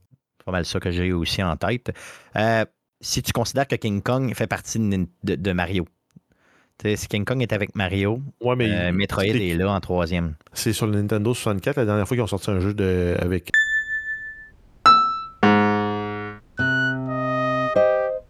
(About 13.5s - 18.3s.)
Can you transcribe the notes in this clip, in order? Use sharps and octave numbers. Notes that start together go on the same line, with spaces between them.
A6
E6
G#2
C3 F#6
D#5
G4 C5 D#5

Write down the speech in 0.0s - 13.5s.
C'est pas mal ça que j'ai aussi en tête. Euh, si tu considères que King Kong fait partie de, Nin- de- de Mario, si King Kong est avec Mario, Ouais, mais euh, Metroid est là en troisième. C'est sur le Nintendo 64, la dernière fois qu'ils ont sorti un jeu de, avec